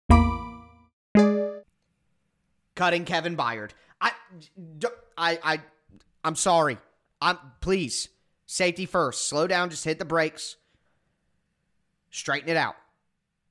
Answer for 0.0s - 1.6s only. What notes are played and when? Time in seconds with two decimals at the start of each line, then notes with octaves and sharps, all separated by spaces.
0.09 A1 E2 A#3 B5 D6 D7
1.15 G#3 G#4 D5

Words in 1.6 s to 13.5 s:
cutting Kevin Byard. I, I, I, I'm sorry. I'm please safety first. Slow down. Just hit the brakes. Straighten it out.